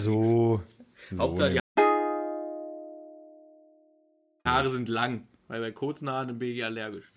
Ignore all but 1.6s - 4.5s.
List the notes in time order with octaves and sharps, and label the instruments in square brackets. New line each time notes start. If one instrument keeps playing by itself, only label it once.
[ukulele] D#4 F4 G#4 D#5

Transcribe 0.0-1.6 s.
So. so Hauptsache die.